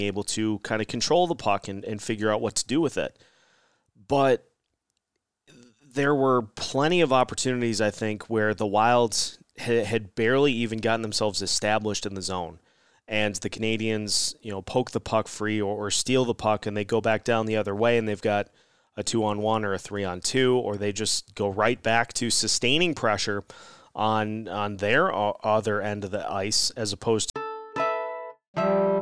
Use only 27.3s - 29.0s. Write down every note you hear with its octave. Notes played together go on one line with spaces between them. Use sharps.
A4
A4 B4 E5
F3 G3 E5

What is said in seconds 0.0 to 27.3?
able to kind of control the puck and, and figure out what to do with it. But there were plenty of opportunities, I think, where the Wilds had barely even gotten themselves established in the zone. And the Canadiens, you know, poke the puck free or, or steal the puck and they go back down the other way and they've got a two on one or a three on two, or they just go right back to sustaining pressure on on their other end of the ice as opposed